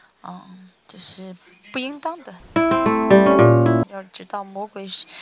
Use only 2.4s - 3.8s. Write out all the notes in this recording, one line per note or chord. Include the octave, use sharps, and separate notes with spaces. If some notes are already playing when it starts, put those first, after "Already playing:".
E4
C4
A3
G3
C#4
A#2
E4